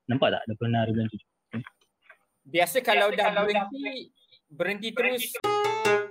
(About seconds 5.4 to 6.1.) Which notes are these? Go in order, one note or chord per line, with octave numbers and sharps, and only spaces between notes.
G#4
A3
G#3